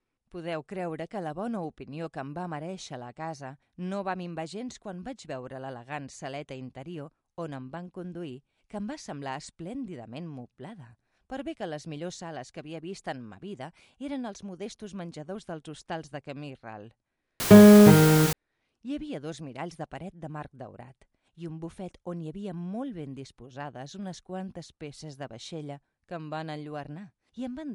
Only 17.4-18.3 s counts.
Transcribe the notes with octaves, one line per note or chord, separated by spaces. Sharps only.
G#3
D#3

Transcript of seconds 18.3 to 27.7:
Hi havia dos miralls de paret de marc daurat i un bufet on hi havia molt ben disposades unes quantes peces de vaixella que em van enlluernar i em van